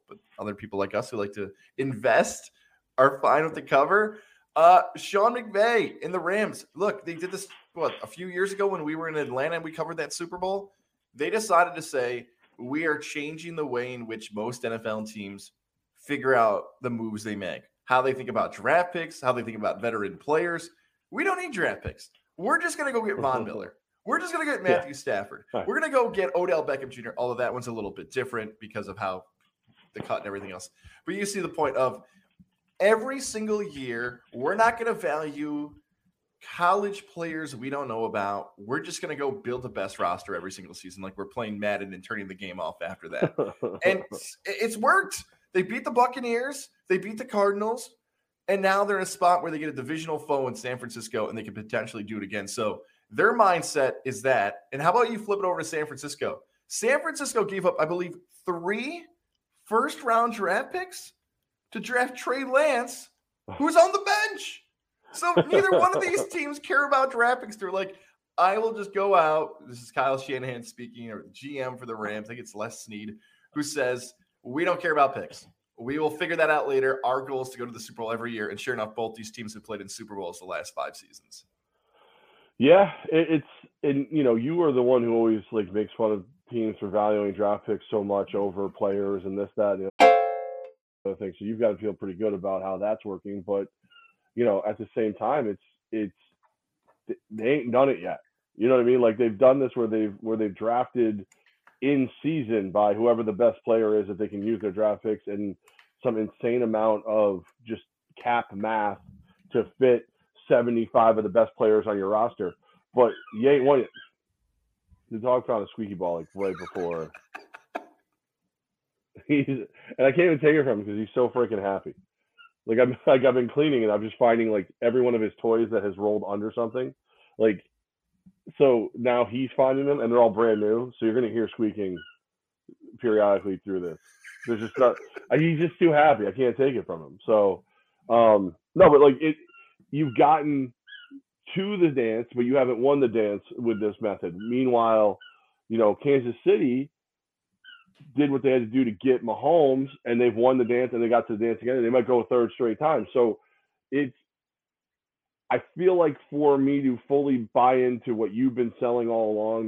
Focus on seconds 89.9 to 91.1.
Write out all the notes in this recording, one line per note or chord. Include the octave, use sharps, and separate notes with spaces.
A4 C5 C#5 F5 G5